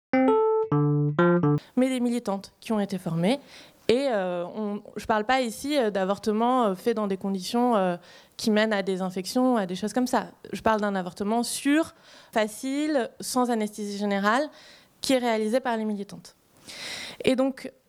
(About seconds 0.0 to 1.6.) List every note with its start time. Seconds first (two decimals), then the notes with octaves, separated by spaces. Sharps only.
0.13 C4
0.28 A4
0.72 D3
1.19 F3
1.43 D3